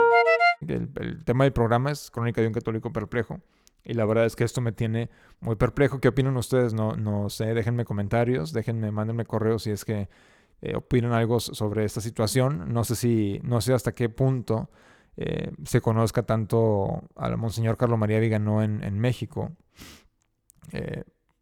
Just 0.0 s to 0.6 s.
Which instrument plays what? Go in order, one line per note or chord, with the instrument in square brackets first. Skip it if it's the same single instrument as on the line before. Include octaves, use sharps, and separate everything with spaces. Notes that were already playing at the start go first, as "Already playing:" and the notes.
Already playing: [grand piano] A#4 A#5
[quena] F5
E5
F5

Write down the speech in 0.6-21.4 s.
El, el, tema del programa es Crónica de un católico perplejo. Y la verdad es que esto me tiene muy perplejo. ¿Qué opinan ustedes? No, no sé, déjenme comentarios, déjenme, mándenme correos si es que eh, opinan algo sobre esta situación. No sé si, no sé hasta qué punto eh, se conozca tanto al Monseñor Carlos María Viganó en, México, eh,